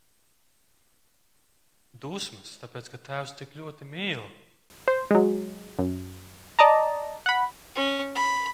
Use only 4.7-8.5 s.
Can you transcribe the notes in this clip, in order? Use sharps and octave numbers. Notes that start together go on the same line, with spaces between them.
C5
F#3 G#3
F#2
D5 D#5 A5 A#5
F#5 B5
C#4
B5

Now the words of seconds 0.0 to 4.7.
Dusmas, tāpēc ka tēvs tik ļoti mīl